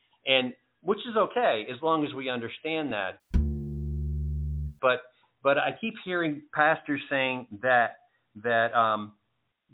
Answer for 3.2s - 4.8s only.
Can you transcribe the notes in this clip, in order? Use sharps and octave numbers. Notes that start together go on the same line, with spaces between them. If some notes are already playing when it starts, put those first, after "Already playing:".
D2 F4